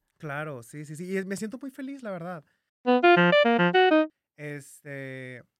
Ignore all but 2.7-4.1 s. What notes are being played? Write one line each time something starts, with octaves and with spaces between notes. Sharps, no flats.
B3
F4
F3
D5
A#3
F3
F#4
D#4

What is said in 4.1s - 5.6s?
Este,